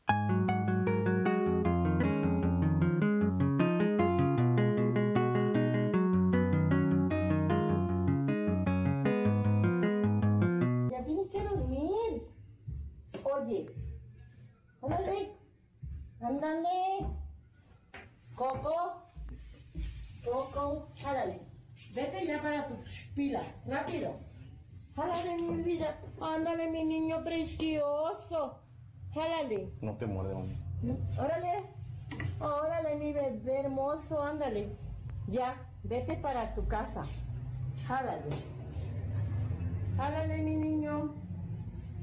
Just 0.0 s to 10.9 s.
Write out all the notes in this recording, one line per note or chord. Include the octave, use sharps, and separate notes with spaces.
G#2 G#5
F#3
G#2 F#5
F#3
G#2 A#4
F#3
G#3 F#4
F2
F2 F4
D#3
B3
G#3 C#4
F2
F2
D#3
F3
G#3
F#2
C#3
F3 D#4
G#3
F#2 F4
C#3
B2
G#3
B2
G#3
B2 F#4
G#3
B2 D#4
G#3
F#3
F#2
F#2 B3
D#3
F#3 C#4
F#2
F#2 D#4
D#3
G#3 F4
F#2
F#2
C#3
G#3 D#4
F#2
F#2 C#4
C#3
G#3 B3
G#2
G#2
F3
G#3
G#2
G#2
F3
B2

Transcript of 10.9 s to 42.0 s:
ya tienes que dormir. Oye, ándale, ándale. Coco, Coco, ándale. Vete ya para tu pila, rápido. Jálale, mi vida. Ándale, mi niño precioso. Jálale. No te muerde, mami. Órale. Órale, mi bebé hermoso, ándale. Ya, vete para tu casa. Jálale. Jálale, mi niño.